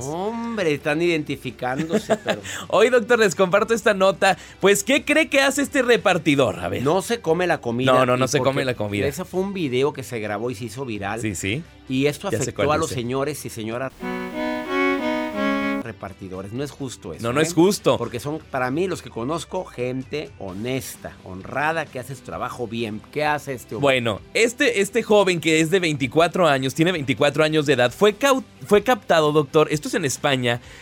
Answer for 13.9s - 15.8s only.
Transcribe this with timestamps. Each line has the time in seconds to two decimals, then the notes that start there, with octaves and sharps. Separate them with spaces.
14.01 F#3 B3
14.34 B3 D#4
14.68 C#4 F#4
15.01 B3 D#4
15.35 G#3 C#4